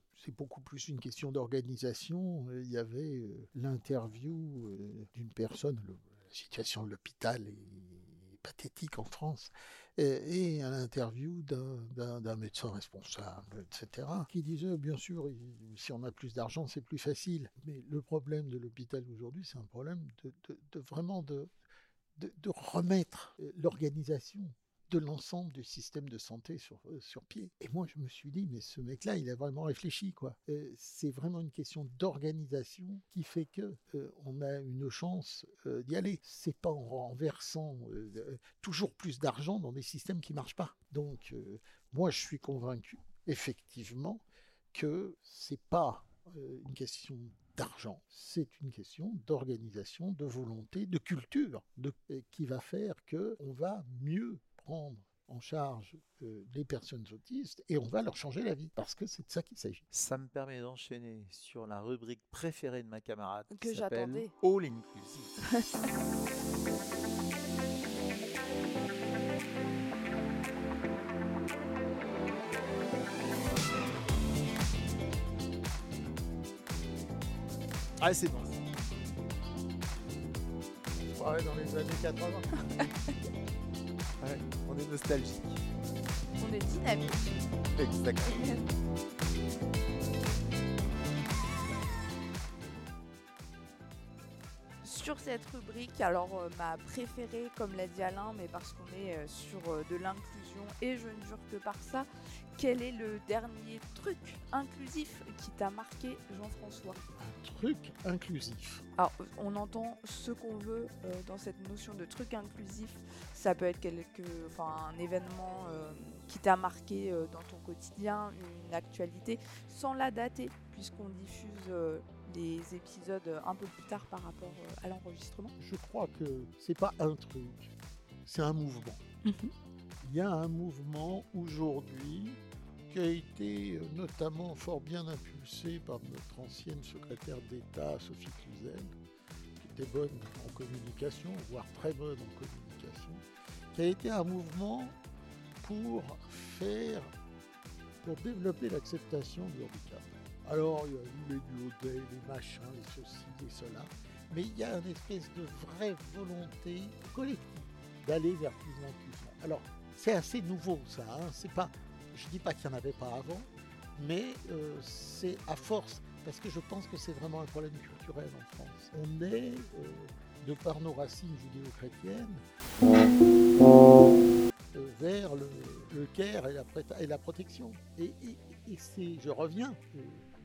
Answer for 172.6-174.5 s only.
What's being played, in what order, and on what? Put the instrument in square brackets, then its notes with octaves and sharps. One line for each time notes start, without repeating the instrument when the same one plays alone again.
[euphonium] A2 [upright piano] B3
[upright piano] F4
[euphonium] C3 [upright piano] B3
[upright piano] F4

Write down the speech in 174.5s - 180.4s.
euh, vers le, le care et la, protection. Et, c'est, je reviens, il